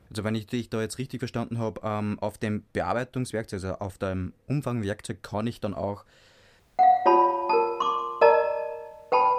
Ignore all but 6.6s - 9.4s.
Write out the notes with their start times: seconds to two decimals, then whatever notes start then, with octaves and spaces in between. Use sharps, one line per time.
6.79 F5 F#5
7.06 F4 C#5 A5 B5
7.49 A#4 A5
7.80 C6 D6
8.21 A#4 D5 D#5 A5 A#5
9.12 B4 G5 A5 B5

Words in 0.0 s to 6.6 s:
Also wenn ich dich da jetzt richtig verstanden habe, ähm, auf dem Bearbeitungswerkzeug, also auf dem Umfangwerkzeug kann ich dann auch